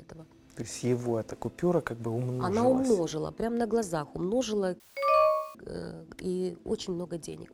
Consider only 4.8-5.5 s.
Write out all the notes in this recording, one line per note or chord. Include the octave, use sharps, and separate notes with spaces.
C#5
D6
D#5
C#6